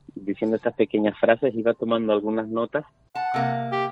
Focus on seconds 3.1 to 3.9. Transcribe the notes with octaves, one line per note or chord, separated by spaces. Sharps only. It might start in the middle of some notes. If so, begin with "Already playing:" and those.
F#5 A5
C3 A#3
G4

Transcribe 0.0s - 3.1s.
diciendo estas pequeñas frases iba tomando algunas notas